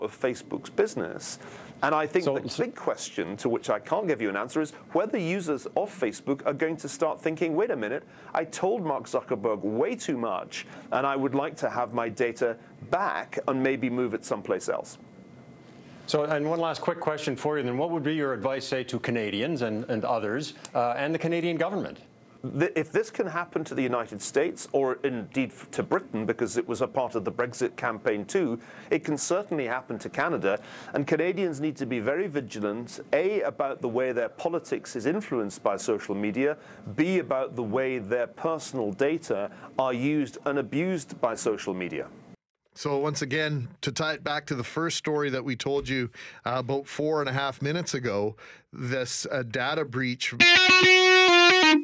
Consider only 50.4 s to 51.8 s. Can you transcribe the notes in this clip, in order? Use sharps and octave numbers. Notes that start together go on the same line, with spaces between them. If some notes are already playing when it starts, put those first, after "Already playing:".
F4
F#4
F#4
F#4
F4
F#4
D#4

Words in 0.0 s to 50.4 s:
of Facebook's business. And I think So- the so- big question to which I can't give you an answer is whether users of Facebook are going to start thinking, wait a minute, I told Mark Zuckerberg way too much, and I would like to have my data back and maybe move it someplace else. So, and one last quick question for you then. What would be your advice, say, to Canadians and, and others uh, and the Canadian government? If this can happen to the United States, or indeed to Britain, because it was a part of the Brexit campaign too, it can certainly happen to Canada. And Canadians need to be very vigilant, A, about the way their politics is influenced by social media, B, about the way their personal data are used and abused by social media. So, once again, to tie it back to the first story that we told you uh, about four and a half minutes ago, this uh, data breach